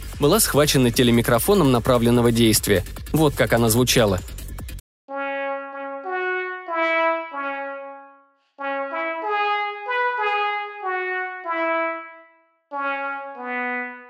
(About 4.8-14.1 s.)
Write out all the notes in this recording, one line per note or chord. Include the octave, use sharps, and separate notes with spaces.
C#4
C#4
F#4
E4
C#4
C#4
E4
G#4
B4
G#4
F#4
E4
C#4
B3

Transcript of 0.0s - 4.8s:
была схвачена телемикрофоном направленного действия. Вот как она звучала.